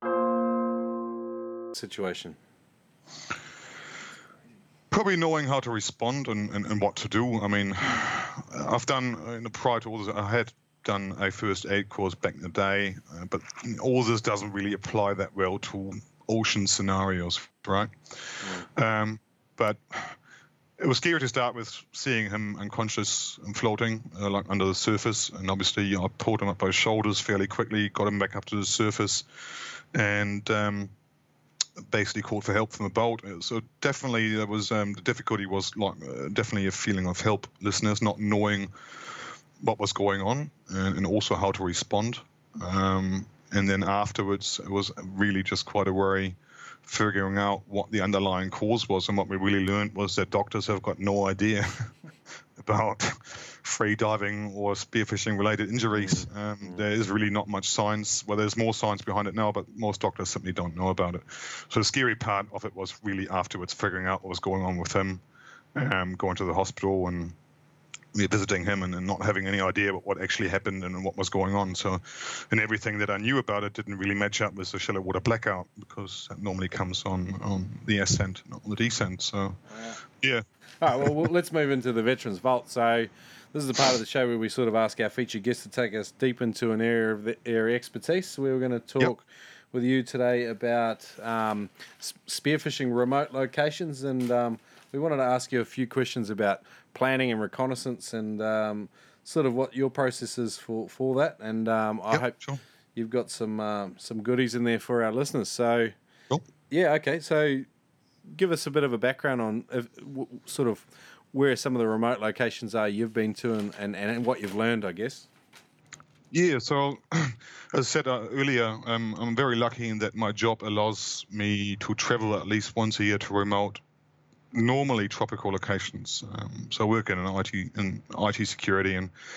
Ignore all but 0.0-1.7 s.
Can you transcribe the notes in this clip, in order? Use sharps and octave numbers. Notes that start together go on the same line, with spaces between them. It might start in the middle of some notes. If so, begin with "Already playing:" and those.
A#2 C5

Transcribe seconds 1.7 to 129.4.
situation? Probably knowing how to respond and, and, and what to do. I mean, I've done in the prior to all this, I had done a first aid course back in the day, uh, but all this doesn't really apply that well to ocean scenarios, right? Um, but it was scary to start with seeing him unconscious and floating uh, like under the surface and obviously i pulled him up by his shoulders fairly quickly got him back up to the surface and um, basically called for help from the boat. So definitely there was um, the difficulty was like uh, definitely a feeling of helplessness, not knowing what was going on, and, and also how to respond. Um, and then afterwards, it was really just quite a worry figuring out what the underlying cause was. And what we really learned was that doctors have got no idea about free diving or spearfishing related injuries. Mm. Um, mm. there is really not much science. Well, there's more science behind it now, but most doctors simply don't know about it. So the scary part of it was really afterwards figuring out what was going on with him, um, going to the hospital and visiting him and, and, not having any idea about what actually happened and what was going on. So, and everything that I knew about it didn't really match up with the shallow water blackout because that normally comes on on the ascent, not on the descent. So, yeah. yeah. All right. Well, let's move into the veterans vault. So, this is the part of the show where we sort of ask our featured guests to take us deep into an area of the area expertise. We were going to talk. Yep. With you today about um, spearfishing remote locations, and um, we wanted to ask you a few questions about planning and reconnaissance, and um, sort of what your process is for for that. And um, I hope sure. you've got some um, some goodies in there for our listeners. So, cool. yeah, okay. So, give us a bit of a background on if, w- sort of where some of the remote locations are you've been to and, and, and what you've learned, I guess. Yeah, so as I said uh, earlier, um, I'm very lucky in that my job allows me to travel at least once a year to remote normally tropical locations. Um, so I work in an IT in IT security, and